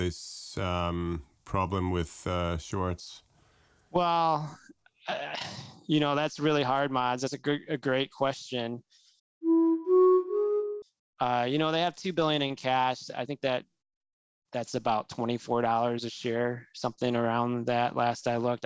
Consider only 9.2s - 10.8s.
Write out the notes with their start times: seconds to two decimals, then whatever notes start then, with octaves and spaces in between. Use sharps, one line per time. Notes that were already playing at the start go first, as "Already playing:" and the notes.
9.43 E4
9.86 F#4
10.29 G#4